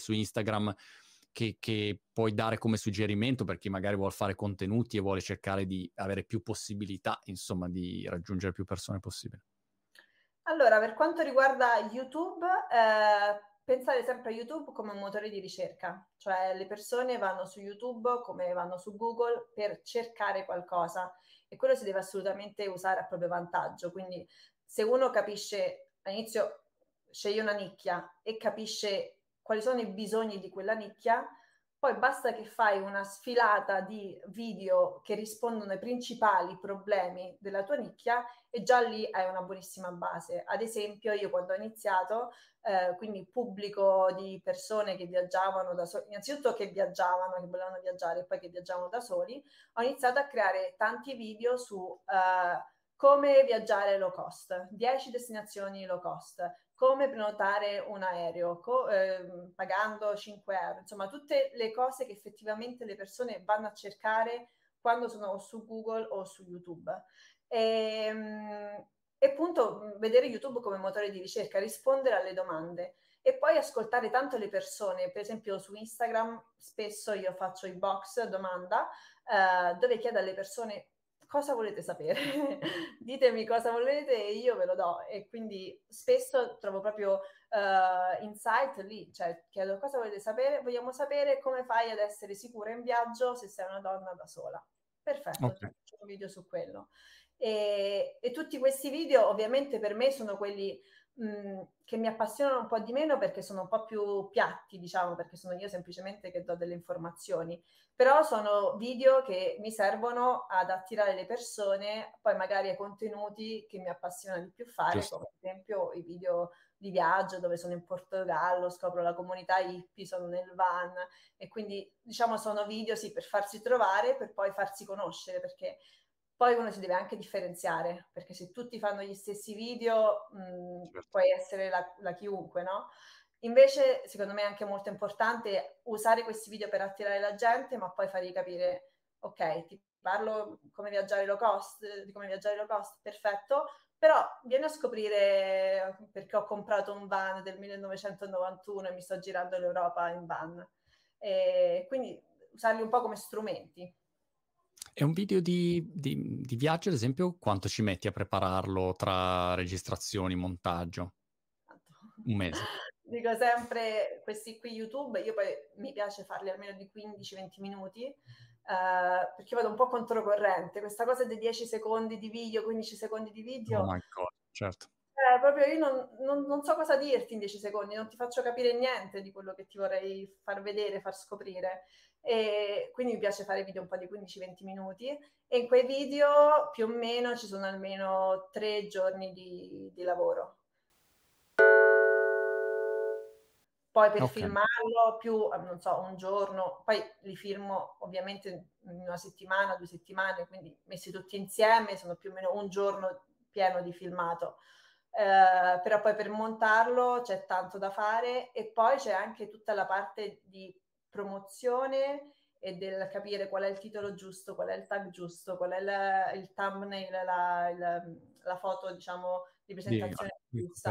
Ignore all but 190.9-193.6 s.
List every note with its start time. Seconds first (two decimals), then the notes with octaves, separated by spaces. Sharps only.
191.59 G4 A4 C#5 E5 A5 F#6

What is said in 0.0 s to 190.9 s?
su Instagram, che, che puoi dare come suggerimento per chi magari vuole fare contenuti e vuole cercare di avere più possibilità, insomma, di raggiungere più persone possibile? Allora, per quanto riguarda YouTube, eh, pensare sempre a YouTube come un motore di ricerca, cioè le persone vanno su YouTube come vanno su Google per cercare qualcosa e quello si deve assolutamente usare a proprio vantaggio. Quindi se uno capisce all'inizio sceglie una nicchia e capisce quali sono i bisogni di quella nicchia, poi basta che fai una sfilata di video che rispondono ai principali problemi della tua nicchia e già lì hai una buonissima base. Ad esempio, io quando ho iniziato, eh, quindi pubblico di persone che viaggiavano da soli, innanzitutto che viaggiavano, che volevano viaggiare e poi che viaggiavano da soli, ho iniziato a creare tanti video su... Eh, come viaggiare low cost, 10 destinazioni low cost, come prenotare un aereo co- eh, pagando 5 euro, insomma tutte le cose che effettivamente le persone vanno a cercare quando sono su Google o su YouTube. E, ehm, e appunto vedere YouTube come motore di ricerca, rispondere alle domande e poi ascoltare tanto le persone, per esempio su Instagram spesso io faccio i box domanda eh, dove chiedo alle persone cosa volete sapere? Ditemi cosa volete e io ve lo do. E quindi spesso trovo proprio uh, insight lì, cioè chiedo cosa volete sapere, vogliamo sapere come fai ad essere sicura in viaggio se sei una donna da sola. Perfetto, okay. faccio un video su quello. E, e, tutti questi video ovviamente per me sono quelli mh, che mi appassionano un po' di meno perché sono un po' più piatti, diciamo, perché sono io semplicemente che do delle informazioni, però sono video che mi servono ad attirare le persone, poi magari ai contenuti che mi appassiona di più fare, Giusto. come ad esempio i video di viaggio dove sono in Portogallo, scopro la comunità hippie, sono nel van e quindi diciamo sono video sì per farsi trovare, per poi farsi conoscere, perché poi uno si deve anche differenziare, perché se tutti fanno gli stessi video, mh, mm, certo. puoi essere la, la, chiunque, no? Invece, secondo me è anche molto importante usare questi video per attirare la gente, ma poi fargli capire, ok, ti parlo come viaggiare low cost, di come viaggiare low cost, perfetto, però vieni a scoprire perché ho comprato un van del 1991 e mi sto girando l'Europa in van. E quindi usarli un po' come strumenti. E un video di, di, di, viaggio, ad esempio, quanto ci metti a prepararlo tra registrazioni, montaggio? Un mese. Dico sempre, questi qui YouTube, io poi mi piace farli almeno di 15-20 minuti, eh, perché vado un po' controcorrente. Questa cosa dei 10 secondi di video, 15 secondi di video... Oh my God, certo. Eh, proprio io non, non, non, so cosa dirti in dieci secondi, non ti faccio capire niente di quello che ti vorrei far vedere, far scoprire. E quindi mi piace fare video un po' di 15-20 minuti e in quei video più o meno ci sono almeno tre giorni di, di lavoro.